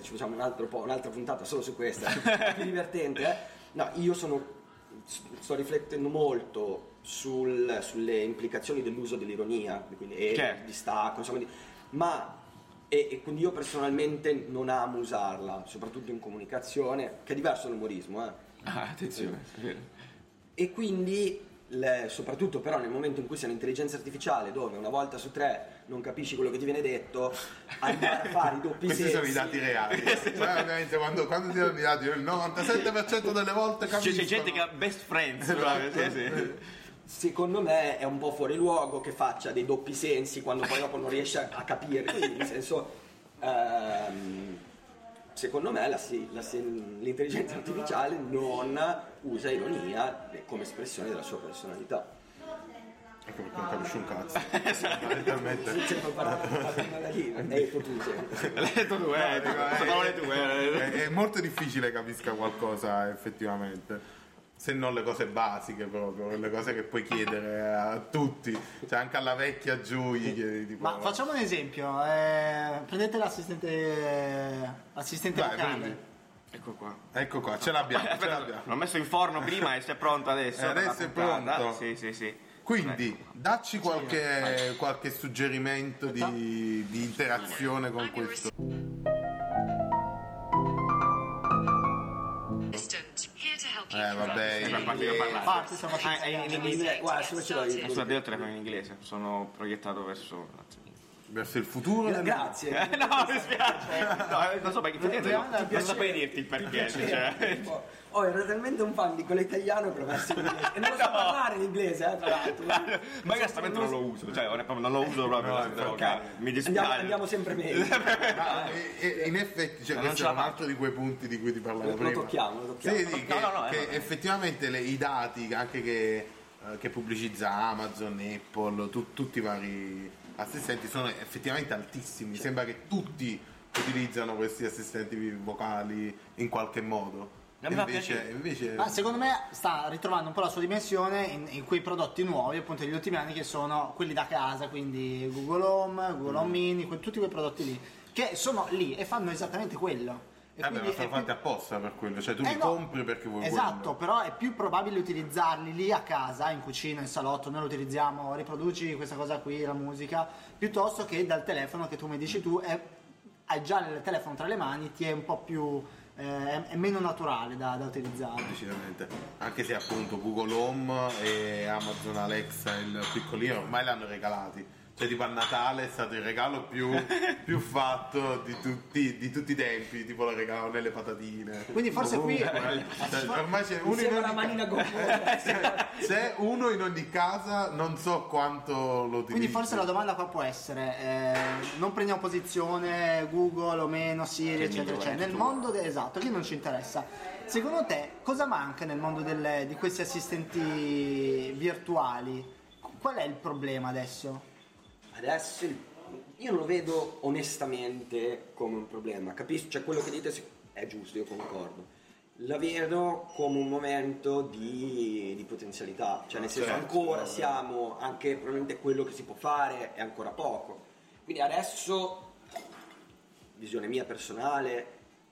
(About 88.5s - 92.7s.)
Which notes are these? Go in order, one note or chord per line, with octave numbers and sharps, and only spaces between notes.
C3 E3
D#5
F5
F5
F#5
A2 E3 G5
F5
E5
A#5
C3 E3 B5
B5
C6
D6
D6
D6
A2 E3 D#6
D6
C#6
A2 E3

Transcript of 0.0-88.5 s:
ci facciamo un altro po', un'altra puntata solo su questa, è più divertente, eh? No, io sono, sto riflettendo molto sul- sulle implicazioni dell'uso dell'ironia, quindi e Certo. distacco, insomma, di- ma e, e quindi io personalmente non amo usarla, soprattutto in comunicazione, che è diverso dall'umorismo, eh. Ah, attenzione. E quindi, le- soprattutto però nel momento in cui sei un'intelligenza artificiale dove una volta su tre non capisci quello che ti viene detto, andare a fare i doppi Questi sensi. sono i dati reali. Cioè, ovviamente quando, quando ti danno i dati, il 97% delle volte C'è, capiscono. c'è gente che ha best friends. Esatto. proprio, sì, sì. Secondo me è un po' fuori luogo che faccia dei doppi sensi quando poi dopo non riesce a, a capire. Quindi, nel senso, ehm, secondo me la la l'intelligenza artificiale non usa ironia come espressione della sua personalità. Anche perché non capisci un cazzo. Fondamentalmente. Lì, hai detto tu. L'hai detto tu, eh, sono tue. eh. è, è molto difficile capisca qualcosa effettivamente. Se non le cose basiche proprio, le cose che puoi chiedere a tutti, cioè anche alla vecchia giù gli chiedi tipo... Ma facciamo un esempio, eh, prendete l'assistente, l'assistente Vai, vocale. prendi. Ecco qua. Ecco qua, ce l'abbiamo, ce l'abbiamo. l'ho messo in forno prima e se è pronto adesso. Eh, adesso è pronto. Sì, sì, sì. Quindi, dacci qualche, qualche suggerimento di, di interazione con questo.